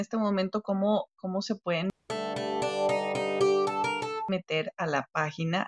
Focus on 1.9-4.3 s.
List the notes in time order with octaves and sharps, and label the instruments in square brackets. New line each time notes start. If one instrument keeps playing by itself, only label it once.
[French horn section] G2 D3 G3 [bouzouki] A3
[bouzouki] A3
D4
D#4
D#4
G4
A4
A#4
A4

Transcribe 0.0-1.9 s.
este momento cómo, cómo se pueden